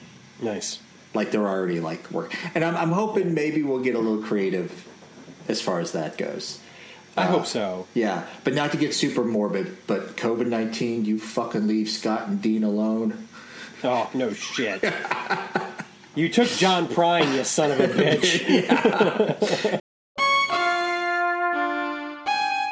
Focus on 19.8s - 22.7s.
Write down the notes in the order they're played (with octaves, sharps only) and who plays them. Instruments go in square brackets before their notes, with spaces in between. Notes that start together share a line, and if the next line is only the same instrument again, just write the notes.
[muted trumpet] C#5 [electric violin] C#6
[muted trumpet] F4 [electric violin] F5
[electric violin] D4
[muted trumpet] G5 [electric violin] G#5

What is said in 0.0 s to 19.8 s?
Nice. Like they're already like work, and I'm, I'm hoping maybe we'll get a little creative as far as that goes. I Uh, hope so. Yeah, but not to get super morbid, but COVID 19, you fucking leave Scott and Dean alone. Oh no shit. You took John Prine, you son of a bitch.